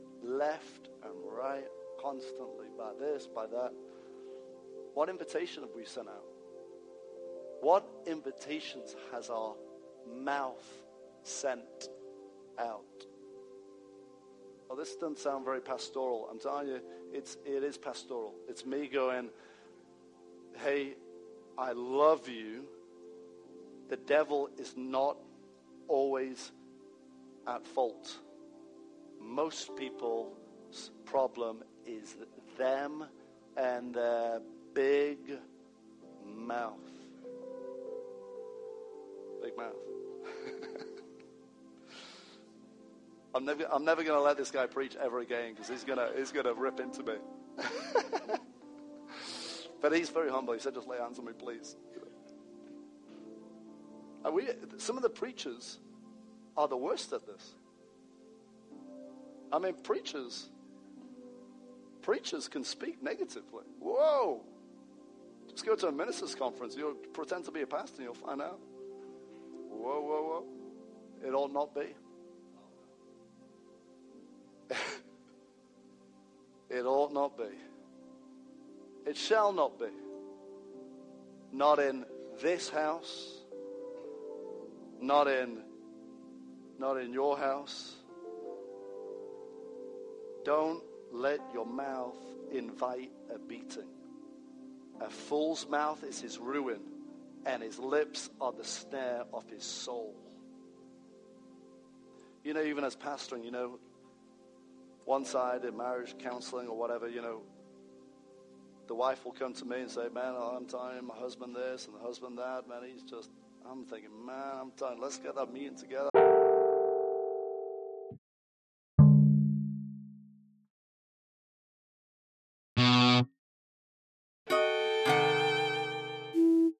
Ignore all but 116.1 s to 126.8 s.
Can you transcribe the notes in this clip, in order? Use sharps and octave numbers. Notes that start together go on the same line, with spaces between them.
G4 A4 A#4 E5 F#5 G5
D3 G#3
B2
F#4 A4 D#5 G5
C3 D#3 F#5
E4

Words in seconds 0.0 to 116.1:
left and right constantly by this, by that. What invitation have we sent out? What invitations has our mouth sent out? Well, this doesn't sound very pastoral. I'm telling you, it's, it is pastoral. It's me going, hey, I love you. The devil is not always at fault. Most people's problem is them and their big mouth. Big mouth. I'm never, I'm never going to let this guy preach ever again because he's going he's gonna rip into me. but he's very humble. He said, just lay hands on me, please. And we, some of the preachers are the worst at this. I mean, preachers, preachers can speak negatively. Whoa! Just go to a ministers' conference. You'll pretend to be a pastor and you'll find out. Whoa, whoa, whoa. It ought not be. it ought not be. It shall not be. Not in this house. Not in not in your house. Don't let your mouth invite a beating. A fool's mouth is his ruin, and his lips are the snare of his soul. You know, even as pastoring, you know, one side in marriage counseling or whatever, you know, the wife will come to me and say, Man, I'm telling my husband this and the husband that. Man, he's just, I'm thinking, Man, I'm telling, let's get that meeting together.